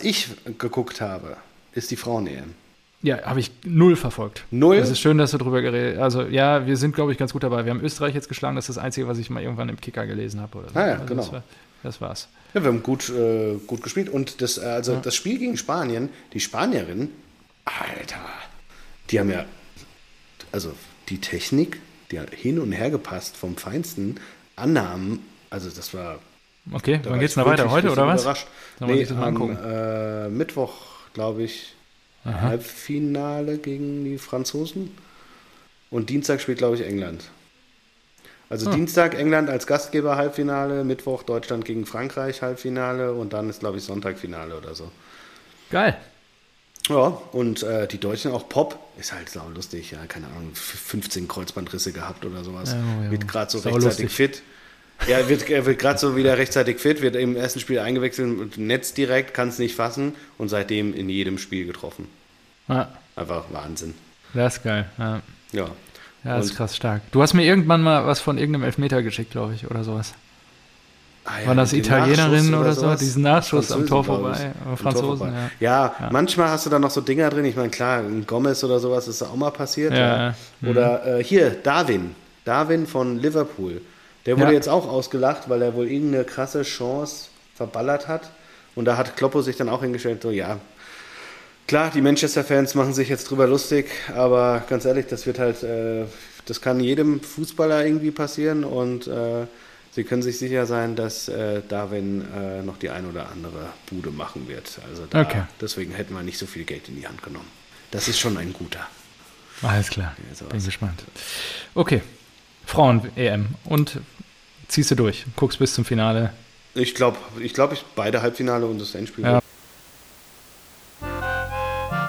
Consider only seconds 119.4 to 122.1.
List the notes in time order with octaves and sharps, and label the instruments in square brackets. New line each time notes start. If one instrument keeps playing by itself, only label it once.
[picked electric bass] F1 [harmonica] F3 D4
[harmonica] C5 F#5 G5
C5 G#5
[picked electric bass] D3 F3 [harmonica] D5 F5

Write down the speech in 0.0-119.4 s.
ich geguckt habe, ist die Frauen-EM. Ja, habe ich null verfolgt. Null? Das ist schön, dass du drüber geredet hast. Also, ja, wir sind, glaube ich, ganz gut dabei. Wir haben Österreich jetzt geschlagen. Das ist das Einzige, was ich mal irgendwann im Kicker gelesen habe. Ah, ja, also genau. Das, war, das, war's. Ja, wir haben gut, äh, gut gespielt. Und das, äh, also ja. das Spiel gegen Spanien, die Spanierinnen, Alter, die haben ja, also die Technik, die hat hin und her gepasst vom feinsten Annahmen. Also, das war. Okay, wann geht's noch weiter? Heute oder was? Überrascht. Nee, am äh, Mittwoch, glaube ich, Aha. Halbfinale gegen die Franzosen. Und Dienstag spielt, glaube ich, England. Also ah. Dienstag England als Gastgeber Halbfinale, Mittwoch Deutschland gegen Frankreich Halbfinale und dann ist, glaube ich, Sonntag Finale oder so. Geil. Ja, und äh, die Deutschen auch Pop ist halt sau lustig, ja, keine Ahnung, 15 Kreuzbandrisse gehabt oder sowas. Ja, ja. Wird gerade so sau rechtzeitig lustig. fit. Er wird, er wird gerade so wieder rechtzeitig fit, wird im ersten Spiel eingewechselt, Netz direkt, kann es nicht fassen und seitdem in jedem Spiel getroffen. Ja. Einfach Wahnsinn. Das ist geil. Ja. Ja, ja das ist krass stark. Du hast mir irgendwann mal was von irgendeinem Elfmeter geschickt, glaube ich, oder sowas. Ah, ja, War das Italienerin oder, oder so? Diesen Nachschuss am Tor vorbei. Franzosen, ja. ja. Ja, manchmal hast du da noch so Dinger drin. Ich meine, klar, ein Gomez oder sowas ist auch mal passiert. Ja. Oder mhm. äh, hier, Darwin. Darwin von Liverpool. Der wurde ja. jetzt auch ausgelacht, weil er wohl irgendeine krasse Chance verballert hat. Und da hat Kloppo sich dann auch hingestellt, so ja, klar, die Manchester-Fans machen sich jetzt drüber lustig, aber ganz ehrlich, das wird halt, äh, das kann jedem Fußballer irgendwie passieren und äh, sie können sich sicher sein, dass äh, Darwin äh, noch die ein oder andere Bude machen wird. Also da, okay. deswegen hätten wir nicht so viel Geld in die Hand genommen. Das ist schon ein guter. Alles klar, bin gespannt. Okay, Frauen-EM und ziehst du durch, guckst bis zum Finale. Ich glaube, ich glaube, ich beide Halbfinale und das Endspiel. Ja,